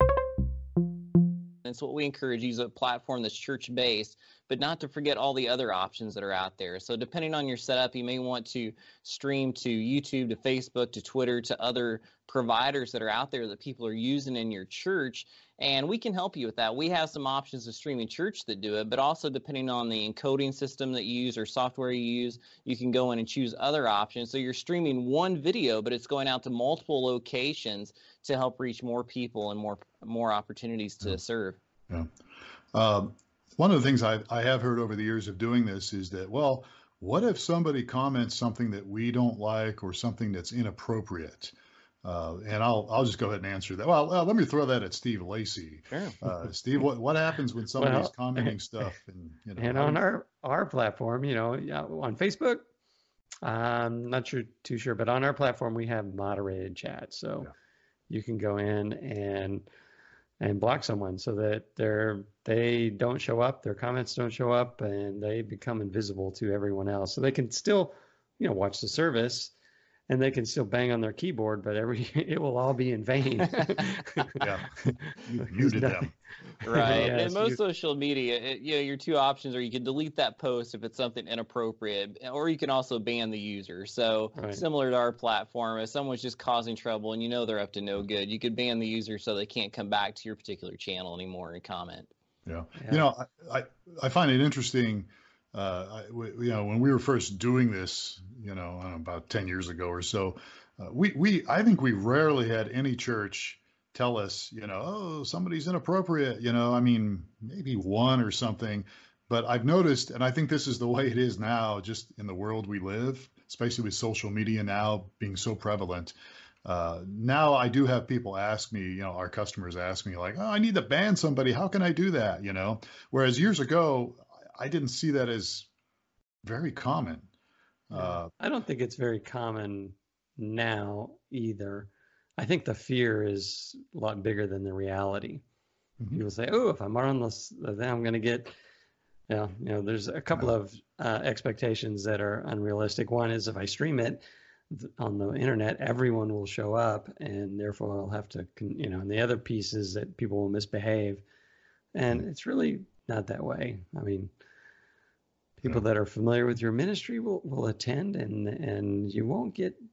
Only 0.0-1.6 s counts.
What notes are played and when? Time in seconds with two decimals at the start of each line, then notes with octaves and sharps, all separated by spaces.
0.01 C2 C5
0.09 C#5
0.17 C5
0.38 C2
0.77 F3
1.15 F3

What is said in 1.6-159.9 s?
It's what we encourage. Use a platform that's church based, but not to forget all the other options that are out there. So depending on your setup, you may want to stream to YouTube, to Facebook, to Twitter, to other providers that are out there that people are using in your church. And we can help you with that. We have some options of streaming church that do it, but also depending on the encoding system that you use or software you use, you can go in and choose other options. So you're streaming one video, but it's going out to multiple locations to help reach more people and more more opportunities to yeah. serve. Yeah. Um, one of the things I, I have heard over the years of doing this is that, well, what if somebody comments something that we don't like or something that's inappropriate? Uh, and I'll I'll just go ahead and answer that. Well, uh, let me throw that at Steve Lacy. Sure. Uh, Steve, what what happens when somebody's Well, commenting stuff and you know? and on our our platform, you know, on Facebook, I'm not sure too sure, but on our platform we have moderated chat, so Yeah. you can go in and and block someone so that they're they don't show up, their comments don't show up, and they become invisible to everyone else. So they can still, you know, watch the service. And they can still bang on their keyboard, but every it will all be in vain. yeah, you muted them. Right. Yes, and most you- social media, it, you know, your two options are you can delete that post if it's something inappropriate, or you can also ban the user. So Right. similar to our platform, if someone's just causing trouble and you know they're up to no good, you could ban the user so they can't come back to your particular channel anymore and comment. Yeah. Yeah. You know, I, I, I find it interesting. Uh, we, you know, when we were first doing this, you know, know, about 10 years ago or so, uh, we, we, I think we rarely had any church tell us, you know, oh, somebody's inappropriate, you know, I mean, maybe one or something. But I've noticed, and I think this is the way it is now, just in the world we live, especially with social media now being so prevalent. Uh, now I do have people ask me, you know, our customers ask me like, oh, I need to ban somebody. How can I do that? You know, whereas years ago, I didn't see that as very common. Uh, I don't think it's very common now either. I think the fear is a lot bigger than the reality. Mhm. People say, "Oh, if I'm on this, then I'm going to get." Yeah, you know, there's a couple of uh, expectations that are unrealistic. One is if I stream it th- on the internet, everyone will show up, and therefore I'll have to, con- you know. And the other piece is that people will misbehave, and it's really not that way. I mean, people that are familiar with your ministry will, will attend, and and you won't get